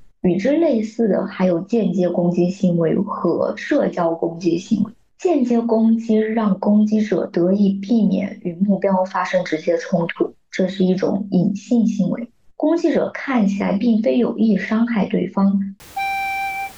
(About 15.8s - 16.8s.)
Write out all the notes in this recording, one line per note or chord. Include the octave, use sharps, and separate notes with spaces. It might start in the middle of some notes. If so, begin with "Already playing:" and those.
G5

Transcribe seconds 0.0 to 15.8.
与之类似的还有间接攻击行为和社交攻击行为。间接攻击让攻击者得以避免与目标发生直接冲突，这是一种隐性行为。攻击者看起来并非有意伤害对方。